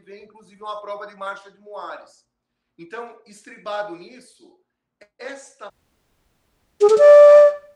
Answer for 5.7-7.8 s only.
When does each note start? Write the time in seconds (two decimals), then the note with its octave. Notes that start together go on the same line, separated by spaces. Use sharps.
6.81 G#4
6.90 A4
6.98 D5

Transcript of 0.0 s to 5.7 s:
vem, inclusive uma prova de marcha de Moares. Então, estribado nisso, esta